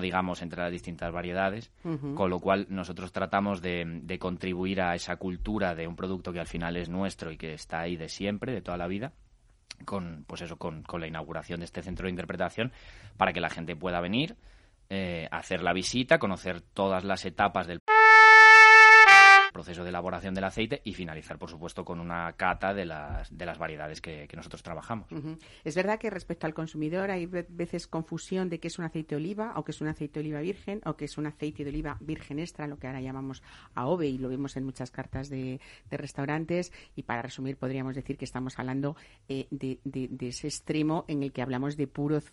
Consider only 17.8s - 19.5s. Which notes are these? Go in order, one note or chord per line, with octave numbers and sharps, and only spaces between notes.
A4
G4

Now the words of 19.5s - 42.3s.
proceso de elaboración del aceite y finalizar, por supuesto, con una cata de las, de las variedades que, nosotros trabajamos. Es verdad que respecto al consumidor hay veces confusión de que es un aceite de oliva o que es un aceite de oliva virgen o que es un aceite de oliva virgen extra, lo que ahora llamamos AOVE y lo vemos en muchas cartas de, restaurantes. Y para resumir, podríamos decir que estamos hablando eh, de, ese extremo en el que hablamos de puro